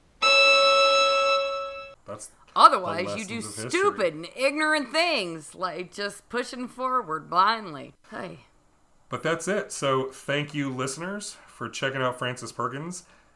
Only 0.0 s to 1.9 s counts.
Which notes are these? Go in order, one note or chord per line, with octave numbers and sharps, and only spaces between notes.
C#5 E6